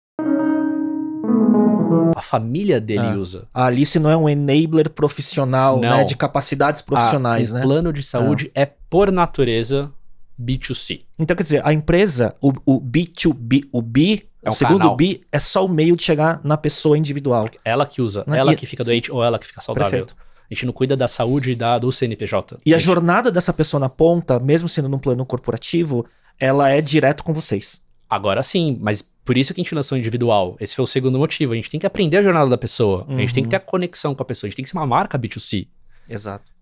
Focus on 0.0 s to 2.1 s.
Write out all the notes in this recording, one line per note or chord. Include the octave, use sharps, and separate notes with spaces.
D#4
C#4
D#4
A3
B3
G#3
G#3
F#3
E3
E3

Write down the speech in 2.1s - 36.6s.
A família dele é. usa. A Alice não é um enabler profissional, né, de capacidades profissionais, a, né? O plano de saúde é, por natureza, B2C. Então, quer dizer, a empresa, o, o B2B, o B, é o segundo canal. B é só o meio de chegar na pessoa individual. Ela que usa, né? ela e, que fica doente sim. ou ela que fica saudável. Perfeito. A gente não cuida da saúde da, do CNPJ. E a, jornada dessa pessoa na ponta, mesmo sendo num plano corporativo, ela é direto com vocês. Agora sim, mas por isso que a gente lançou individual. Esse foi o segundo motivo. A gente tem que aprender a jornada da pessoa. Uhum. A gente tem que ter a conexão com a pessoa. A gente tem que ser uma marca B2C. Exato.